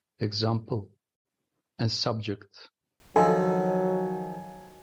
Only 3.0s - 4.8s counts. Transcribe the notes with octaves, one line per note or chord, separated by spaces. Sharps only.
D#3 F3 F#3 D#4 A4 D#5 G#5